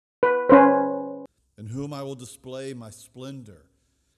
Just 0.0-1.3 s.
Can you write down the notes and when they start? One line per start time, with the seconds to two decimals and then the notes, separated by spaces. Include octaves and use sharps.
0.23 B4
0.49 C#4 B4 C5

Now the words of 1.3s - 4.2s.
in whom I will display my splendor.